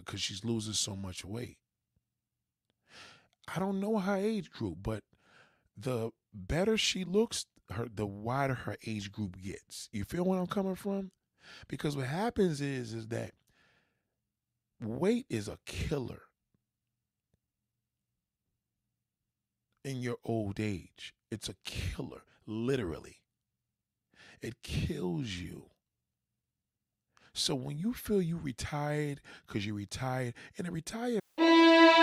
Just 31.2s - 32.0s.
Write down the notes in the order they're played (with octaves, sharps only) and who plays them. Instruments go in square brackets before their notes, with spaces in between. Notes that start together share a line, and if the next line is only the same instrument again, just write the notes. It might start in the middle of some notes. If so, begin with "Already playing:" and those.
[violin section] E4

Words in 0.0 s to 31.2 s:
because she's losing so much weight. I don't know her age group, but the better she looks, her the wider her age group gets. You feel where I'm coming from? Because what happens is is that weight is a killer in your old age. It's a killer, literally. It kills you. So when you feel you retired because you retired, and a retire